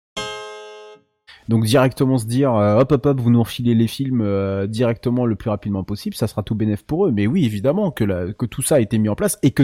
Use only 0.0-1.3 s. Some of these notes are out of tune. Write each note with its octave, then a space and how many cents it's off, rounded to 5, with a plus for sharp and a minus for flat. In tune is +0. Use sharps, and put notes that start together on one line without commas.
G#3 +35 C5 +20 C6 +25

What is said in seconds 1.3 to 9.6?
donc directement se dire, euh, hop, hop, hop, vous nous refilez les films euh, directement le plus rapidement possible, ça sera tout bénéf pour eux. Mais oui, évidemment que, la, que tout ça a été mis en place et que